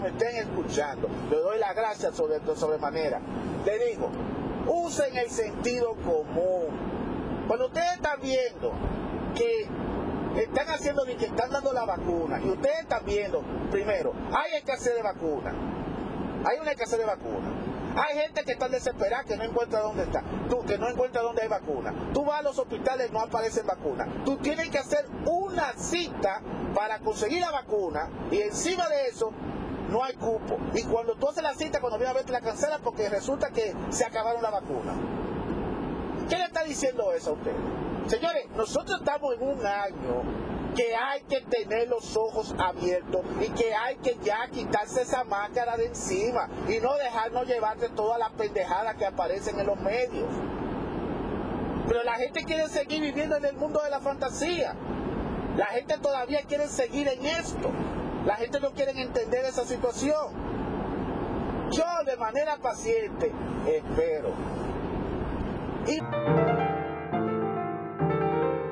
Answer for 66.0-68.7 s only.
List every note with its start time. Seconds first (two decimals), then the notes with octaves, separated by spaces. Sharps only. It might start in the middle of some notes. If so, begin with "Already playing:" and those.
Already playing: C2 A#2 A3 A#5
66.12 D5
66.26 E2 D3 G3 A#4
66.37 E5
66.47 F5
66.59 G5
67.12 A2 F3 A3 F5
67.27 A4
67.42 G4
67.56 F4
67.99 E2 D3 G3 G4
68.10 A4
68.21 G4
68.32 A#4
68.42 C5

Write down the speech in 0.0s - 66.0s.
me estén escuchando, le doy las gracias sobre, sobremanera. Le digo, usen el sentido común cuando ustedes están viendo que están haciendo ni que están dando la vacuna y ustedes están viendo, primero, hay escasez de vacuna, hay una escasez de vacuna. Hay gente que está desesperada que no encuentra dónde está, tú que no encuentra dónde hay vacuna. Tú vas a los hospitales no aparecen vacunas. Tú tienes que hacer una cita para conseguir la vacuna y encima de eso no hay cupo. Y cuando tú haces la cita, cuando viene a verte la cancela porque resulta que se acabaron la vacuna. ¿Qué le está diciendo eso a ustedes? Señores, nosotros estamos en un año que hay que tener los ojos abiertos y que hay que ya quitarse esa máscara de encima y no dejarnos llevar de todas las pendejadas que aparecen en los medios. Pero la gente quiere seguir viviendo en el mundo de la fantasía. La gente todavía quiere seguir en esto. La gente no quiere entender esa situación. Yo de manera paciente espero y